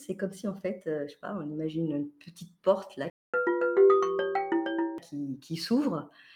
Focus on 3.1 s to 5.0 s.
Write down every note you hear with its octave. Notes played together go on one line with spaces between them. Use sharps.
B4
F4
B4
G4
D#6
C#6
C#5
G5
E4
C#5
E4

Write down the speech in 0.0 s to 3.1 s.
C'est comme si, en fait, euh, je sais pas, on imagine une petite porte là